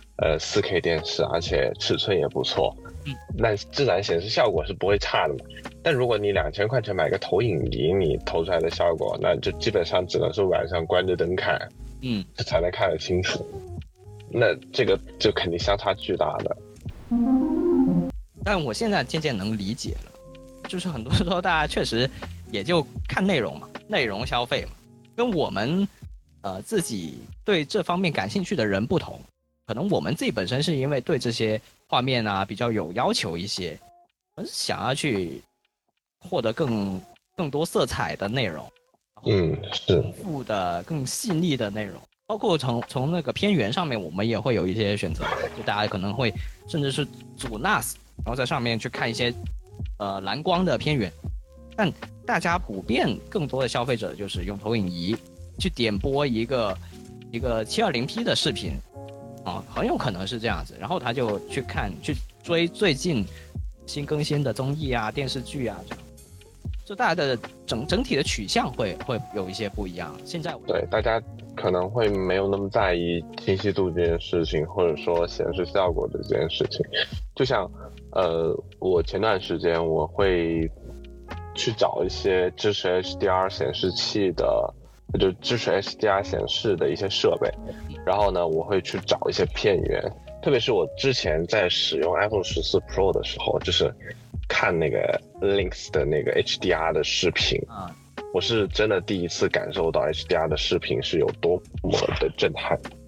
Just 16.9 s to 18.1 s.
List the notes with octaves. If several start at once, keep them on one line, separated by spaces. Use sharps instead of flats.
A#3
C4
D#4
F4
C4
F3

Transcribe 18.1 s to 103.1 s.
但我现在渐渐能理解了，就是很多时候大家确实也就看内容嘛，内容消费嘛，跟我们呃自己对这方面感兴趣的人不同。可能我们自己本身是因为对这些画面啊比较有要求一些，想要去获得更更多色彩的内容，嗯，是丰富的、更细腻的内容，包括从从那个片源上面，我们也会有一些选择，就大家可能会甚至是 组 NAS，然后在上面去看一些 呃蓝光的片源，但大家普遍更多的消费者就是用投影仪去点播一个 一个七二零 P 的视频。啊，很有可能是这样子，然后他就去看、去追最近新更新的综艺啊、电视剧啊，就大家的整整体的取向会会有一些不一样。现在对大家可能会没有那么在意清晰度这件事情，或者说显示效果的这件事情。就像呃，我前段时间我会 去找一些支持 HDR 显示器的。就支持 HDR 显示的一些设备，然后呢，我会去找一些片源，特别是我之前在使用 iPhone 十四 Pro 的时候，就是 看那个 Links 的那个 HDR 的视频啊，我是真的第一次感受到 HDR 的视频是有多么的震撼，